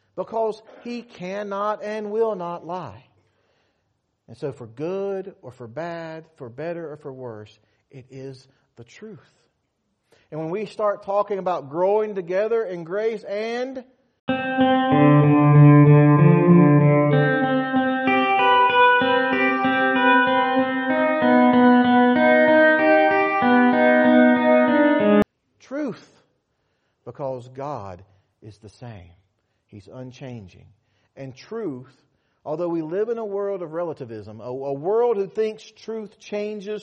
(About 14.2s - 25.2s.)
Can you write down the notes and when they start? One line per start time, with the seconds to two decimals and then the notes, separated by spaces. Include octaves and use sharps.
14.29 C4
14.61 C4
14.92 D3
15.24 D3
15.55 D3
15.87 D3
16.19 F3
16.50 D3
16.81 D3
17.13 C4
17.44 C4
17.76 C4
18.07 G4
18.39 B4
18.70 B4
19.01 C4
19.33 G4
19.64 C4
19.96 B4
20.27 C4
20.59 C4
20.90 D#4
21.22 B3
21.53 B3
21.85 B3
22.16 D#4
22.48 D#4
22.79 G4
23.11 G4
23.42 B3
23.73 D#4
24.05 B3
24.36 D#4
24.68 D4
25.00 G#3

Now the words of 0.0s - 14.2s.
because He cannot and will not lie. And so for good or for bad, for better or for worse, it is the truth. And when we start talking about growing together in grace and